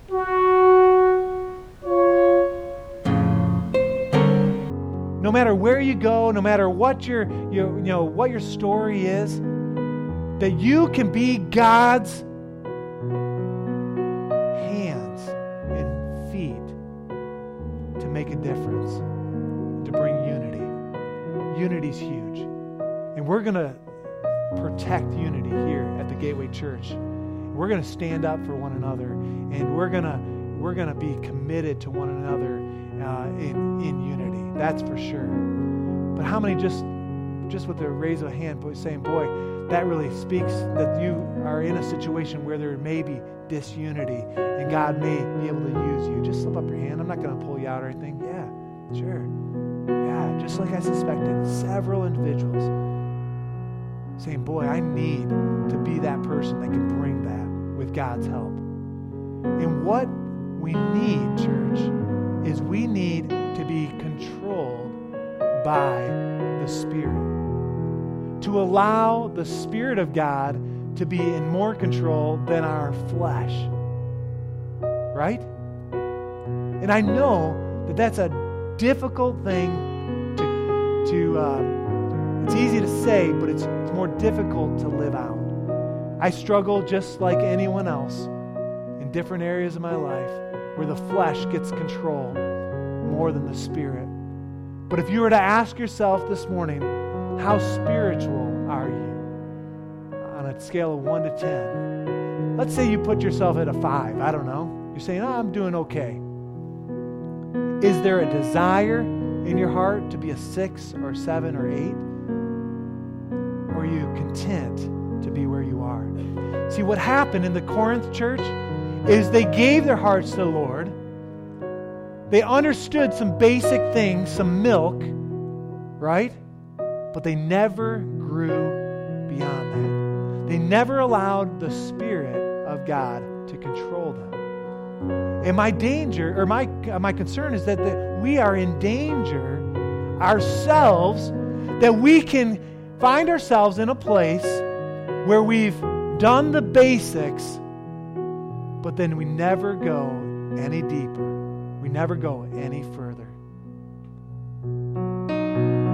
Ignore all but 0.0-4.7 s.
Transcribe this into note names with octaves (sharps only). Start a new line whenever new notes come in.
F#4
F4 C#5
F2 A2 C#3
C5
D3 G3 C4 A4 A#4 C#5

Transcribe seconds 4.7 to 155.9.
No matter where you go, no matter what your, your, you know, what your story is, that you can be God's hands and feet to make a difference, to bring unity. Unity's huge. And we're going to protect unity here at the Gateway Church. We're going to stand up for one another, and we're going to we're going to be committed to one another uh, in in unity. That's for sure. But how many just just with a raise of a hand, saying, "Boy, that really speaks that you are in a situation where there may be disunity and God may be able to use you. Just slip up your hand. I'm not going to pull you out or anything. Yeah, sure. Yeah, just like I suspected, several individuals saying, Boy, I need to be that person that can bring that with God's help. And what we need, church, is we need to be controlled by the Spirit to allow the Spirit of God to be in more control than our flesh. Right? And I know that that's a difficult thing to, to um, it's easy to say, but it's, it's more difficult to live out. I struggle just like anyone else in different areas of my life where the flesh gets control more than the spirit. But if you were to ask yourself this morning, how spiritual are you on a scale of 1 to 10? Let's say you put yourself at a 5. I don't know. You're saying, oh, I'm doing okay. Is there a desire in your heart to be a 6 or 7 or 8? Or are you content to be where you are? See, what happened in the Corinth church is they gave their hearts to the Lord. They understood some basic things, some milk, right? But they never grew beyond that. They never allowed the Spirit of God to control them. And my danger, or my, uh, my concern, is that, that we are in danger ourselves, that we can find ourselves in a place where we've done the basics, but then we never go any deeper. We never go any further.